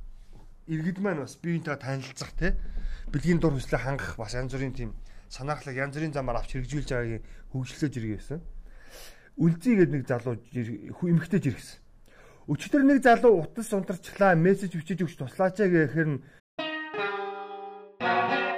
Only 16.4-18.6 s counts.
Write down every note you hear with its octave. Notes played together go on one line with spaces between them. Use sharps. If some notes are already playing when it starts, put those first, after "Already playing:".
D#4
G3 G#4
A2 F3 F#3
F#3 A#3 C4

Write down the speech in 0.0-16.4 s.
иргэд маань бас биеийнхээ танилцах те бэлгийн дур хүслээ хангах бас янз бүрийн тийм санаахлаг янз бүрийн замаар авч хэрэгжүүлж байгаагийн хөгжлөө жиргээ байсан. Үлзий гэдэг нэг залуу эмхтэй жиргэсэн. Өчигдөр нэг залуу утас унтарчлаа мессеж бичиж өгч туслаач гэхээр нь